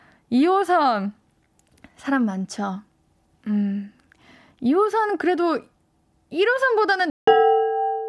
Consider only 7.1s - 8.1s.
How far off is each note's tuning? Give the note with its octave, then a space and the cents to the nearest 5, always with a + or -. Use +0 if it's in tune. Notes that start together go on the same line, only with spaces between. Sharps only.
A4 +20 G5 +0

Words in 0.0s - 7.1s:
2호선, 사람 많죠? 음, 2호선 그래도 1호선보다는